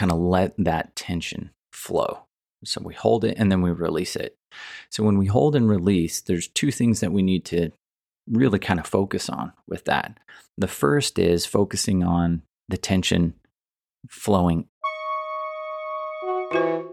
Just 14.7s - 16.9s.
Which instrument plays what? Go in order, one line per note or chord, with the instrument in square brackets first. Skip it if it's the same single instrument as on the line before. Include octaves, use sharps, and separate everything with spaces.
[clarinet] D#5 [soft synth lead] C#6
[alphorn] F#4
[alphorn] E3 [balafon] F4 F#4 C5